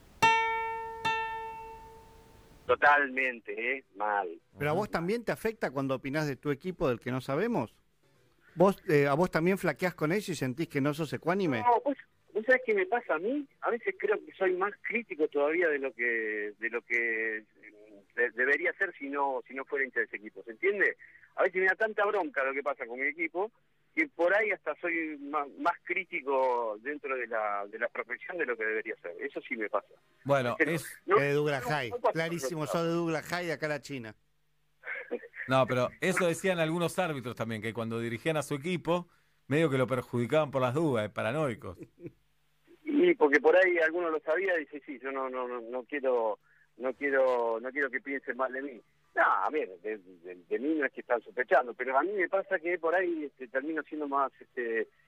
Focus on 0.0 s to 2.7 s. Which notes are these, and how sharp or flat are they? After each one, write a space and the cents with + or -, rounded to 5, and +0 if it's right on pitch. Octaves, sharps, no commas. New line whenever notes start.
A4 +45
A4 +30